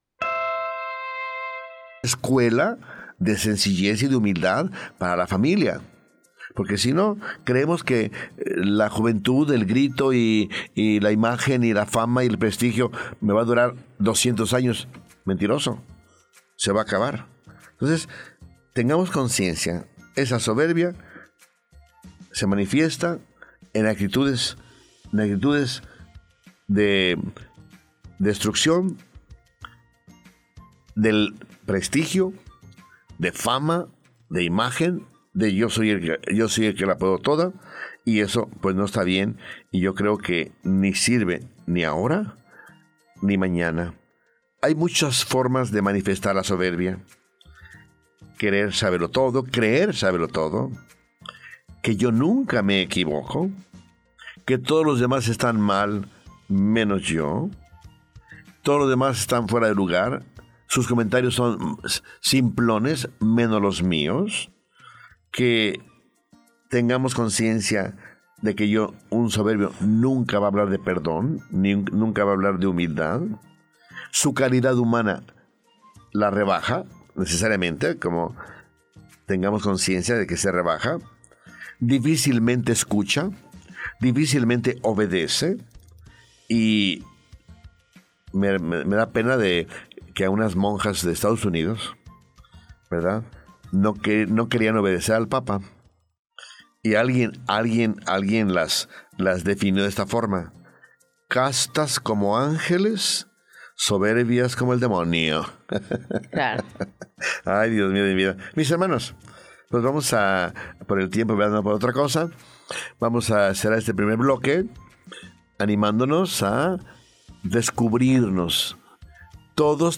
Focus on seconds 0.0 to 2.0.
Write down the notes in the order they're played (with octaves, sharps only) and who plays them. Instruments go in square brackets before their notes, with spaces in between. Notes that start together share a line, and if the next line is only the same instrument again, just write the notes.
[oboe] C5 [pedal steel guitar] E5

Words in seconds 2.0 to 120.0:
escuela de sencillez y de humildad para la familia. Porque si no, creemos que eh, la juventud, el grito y, y, la imagen y la fama y el prestigio me va a durar 200 años. Mentiroso. Se va a acabar. Entonces, tengamos conciencia. Esa soberbia se manifiesta en actitudes, en actitudes de destrucción del prestigio, de fama, de imagen, de yo soy el que, yo soy el que la puedo toda y eso pues no está bien y yo creo que ni sirve ni ahora ni mañana. Hay muchas formas de manifestar la soberbia. Querer saberlo todo, creer saberlo todo, que yo nunca me equivoco, que todos los demás están mal menos yo, todos los demás están fuera de lugar, sus comentarios son simplones menos los míos que tengamos conciencia de que yo, un soberbio, nunca va a hablar de perdón, ni, nunca va a hablar de humildad. Su calidad humana la rebaja, necesariamente, como tengamos conciencia de que se rebaja. Difícilmente escucha, difícilmente obedece y me, me, me da pena de que a unas monjas de Estados Unidos, ¿verdad? no, que, no querían obedecer al Papa. Y alguien, alguien, alguien las, las definió de esta forma. Castas como ángeles, soberbias como el demonio. Claro. Ay, Dios mío de mi vida. Mis hermanos, pues vamos a, por el tiempo, veando por otra cosa, vamos a hacer este primer bloque animándonos a descubrirnos. Todos